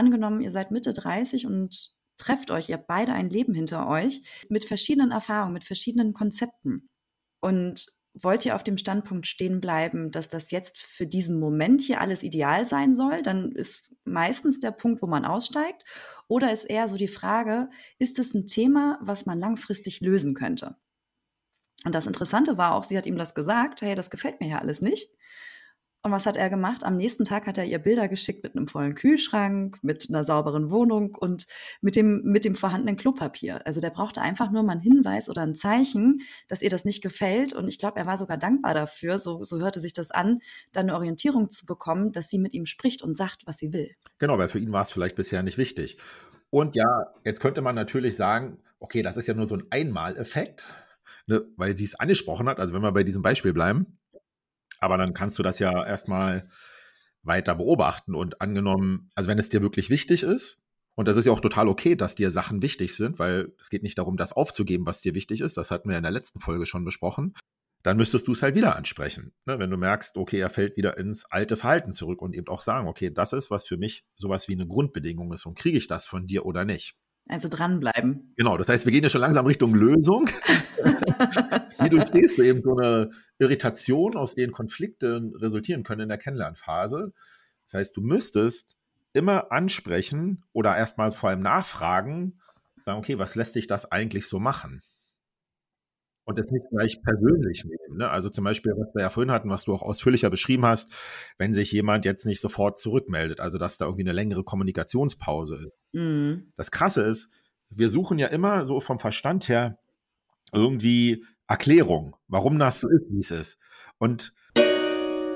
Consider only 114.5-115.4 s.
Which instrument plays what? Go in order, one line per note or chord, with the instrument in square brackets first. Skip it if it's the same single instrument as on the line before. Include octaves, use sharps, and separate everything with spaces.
[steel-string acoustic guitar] D#4 F#4 C#5 D5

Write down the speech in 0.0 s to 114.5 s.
Angenommen, ihr seid Mitte 30 und trefft euch, ihr habt beide ein Leben hinter euch mit verschiedenen Erfahrungen, mit verschiedenen Konzepten. Und wollt ihr auf dem Standpunkt stehen bleiben, dass das jetzt für diesen Moment hier alles ideal sein soll, dann ist meistens der Punkt, wo man aussteigt. Oder ist eher so die Frage, ist es ein Thema, was man langfristig lösen könnte? Und das Interessante war auch, sie hat ihm das gesagt, hey, das gefällt mir ja alles nicht. Und was hat er gemacht? Am nächsten Tag hat er ihr Bilder geschickt mit einem vollen Kühlschrank, mit einer sauberen Wohnung und mit dem, mit dem vorhandenen Klopapier. Also der brauchte einfach nur mal einen Hinweis oder ein Zeichen, dass ihr das nicht gefällt. Und ich glaube, er war sogar dankbar dafür, so, so hörte sich das an, dann eine Orientierung zu bekommen, dass sie mit ihm spricht und sagt, was sie will. Genau, weil für ihn war es vielleicht bisher nicht wichtig. Und ja, jetzt könnte man natürlich sagen, okay, das ist ja nur so ein Einmaleffekt, ne, weil sie es angesprochen hat. Also wenn wir bei diesem Beispiel bleiben, aber dann kannst du das ja erstmal weiter beobachten und angenommen, also wenn es dir wirklich wichtig ist, und das ist ja auch total okay, dass dir Sachen wichtig sind, weil es geht nicht darum, das aufzugeben, was dir wichtig ist. Das hatten wir in der letzten Folge schon besprochen. Dann müsstest du es halt wieder ansprechen. Ne? Wenn du merkst, okay, er fällt wieder ins alte Verhalten zurück und eben auch sagen, okay, das ist, was für mich sowas wie eine Grundbedingung ist und kriege ich das von dir oder nicht. Also dranbleiben. Genau, das heißt, wir gehen ja schon langsam Richtung Lösung. Wie durchstehst du eben so eine Irritation, aus denen Konflikte resultieren können in der Kennenlernphase? Das heißt, du müsstest immer ansprechen oder erstmal vor allem nachfragen, sagen, okay, was lässt dich das eigentlich so machen? Und es nicht gleich persönlich nehmen. Ne? Also zum Beispiel, was wir ja vorhin hatten, was du auch ausführlicher beschrieben hast, wenn sich jemand jetzt nicht sofort zurückmeldet, also dass da irgendwie eine längere Kommunikationspause ist. Mhm. Das Krasse ist, wir suchen ja immer so vom Verstand her irgendwie Erklärung, warum das so ist, wie es ist. Und